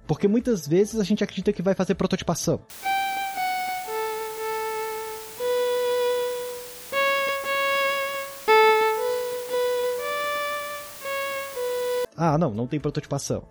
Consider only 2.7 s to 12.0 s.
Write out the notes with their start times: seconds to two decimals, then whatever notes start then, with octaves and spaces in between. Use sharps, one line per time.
2.84 G5
3.35 F#5
3.87 A4
4.38 A4
5.40 B4
6.93 C#5
7.45 C#5
8.48 A4
8.99 B4
9.50 B4
10.01 D5
11.03 C#5
11.55 B4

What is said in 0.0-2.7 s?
Porque muitas vezes a gente acredita que vai fazer prototipação.